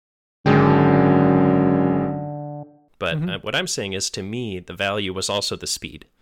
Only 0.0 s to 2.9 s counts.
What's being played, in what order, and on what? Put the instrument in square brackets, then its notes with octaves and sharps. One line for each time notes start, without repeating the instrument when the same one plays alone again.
[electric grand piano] G#1 G#3 G5 [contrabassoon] F#2 [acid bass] D3